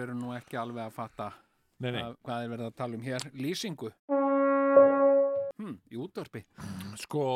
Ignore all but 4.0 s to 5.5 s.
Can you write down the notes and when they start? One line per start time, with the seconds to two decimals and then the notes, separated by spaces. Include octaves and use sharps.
4.11 C#4
4.76 C#5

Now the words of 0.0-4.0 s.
eru nú ekki alveg að fatta nei, nei, að, hvað er verið að tala um hér? Lýsingu,